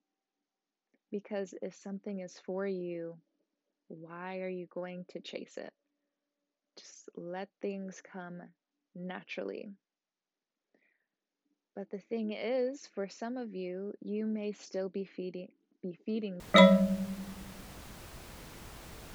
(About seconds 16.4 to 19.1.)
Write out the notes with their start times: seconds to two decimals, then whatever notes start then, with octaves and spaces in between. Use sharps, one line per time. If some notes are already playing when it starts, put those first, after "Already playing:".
16.54 F#3 G3 C#5 D#5 B5